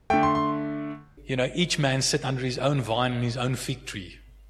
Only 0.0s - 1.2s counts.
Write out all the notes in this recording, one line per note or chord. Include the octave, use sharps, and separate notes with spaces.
D3 A3 G5
C6
C6